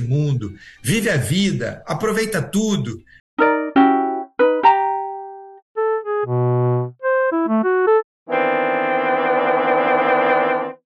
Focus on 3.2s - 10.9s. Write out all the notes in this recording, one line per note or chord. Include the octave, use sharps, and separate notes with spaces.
D#4 A#4 D5
C#4 E4 F#4 G4
D#4 B4
G4 A#5
A4
G#4
B2
C5
E4
A3
F#4
A4
D#3 E3 B3 C4 D4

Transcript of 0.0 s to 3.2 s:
mundo, vive a vida, aproveita tudo,